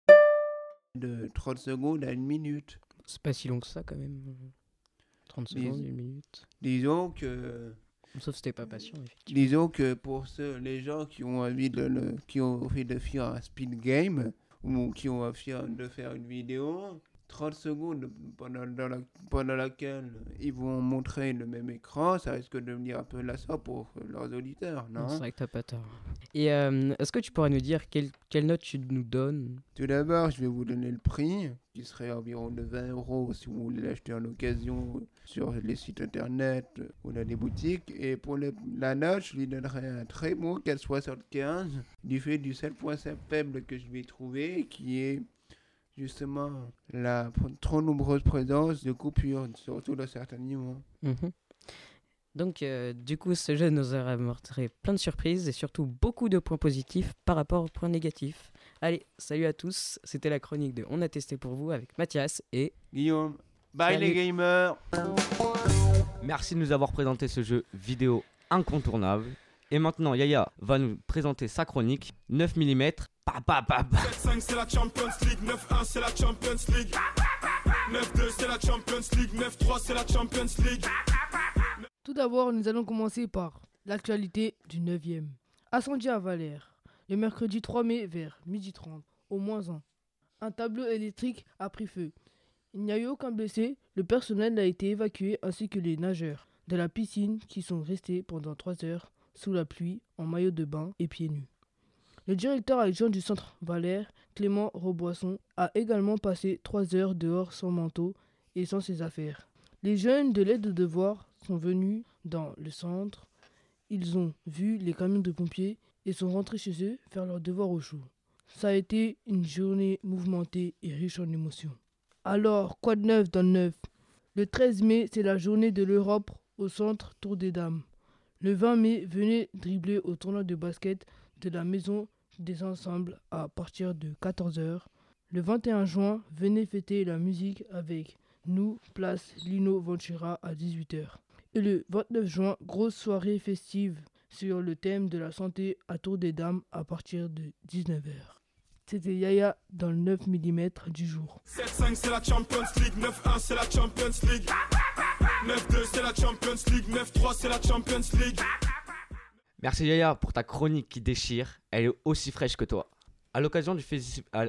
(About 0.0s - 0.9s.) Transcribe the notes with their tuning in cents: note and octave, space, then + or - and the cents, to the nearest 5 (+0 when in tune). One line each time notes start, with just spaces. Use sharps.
D5 +15